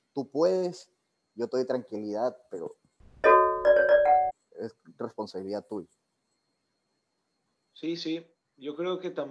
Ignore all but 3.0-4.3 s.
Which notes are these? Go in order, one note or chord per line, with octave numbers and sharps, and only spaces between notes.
F#4 A4 C#5 D#5
D5
C#5
D5
F#5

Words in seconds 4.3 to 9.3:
es responsabilidad tuya. Sí, sí, yo creo que